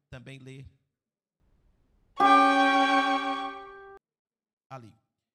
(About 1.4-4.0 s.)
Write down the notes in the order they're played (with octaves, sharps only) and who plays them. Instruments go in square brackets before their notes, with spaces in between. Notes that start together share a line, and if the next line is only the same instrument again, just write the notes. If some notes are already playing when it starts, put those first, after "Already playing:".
[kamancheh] C#4 G5 [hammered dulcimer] G4 [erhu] C#6